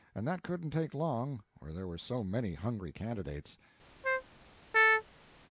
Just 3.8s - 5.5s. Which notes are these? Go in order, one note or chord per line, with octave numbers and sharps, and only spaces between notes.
C5
A4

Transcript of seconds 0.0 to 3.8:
and that couldn't take long where there were so many hungry candidates.